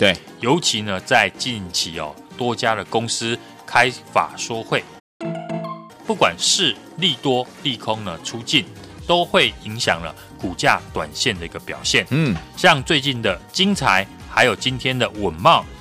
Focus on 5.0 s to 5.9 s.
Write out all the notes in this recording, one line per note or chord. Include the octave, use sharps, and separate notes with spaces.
E3 A3 E4 E5
F5
E3 A3 E4 E5
C6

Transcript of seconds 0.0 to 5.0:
对，尤其呢在近期哦，多家的公司开法说会，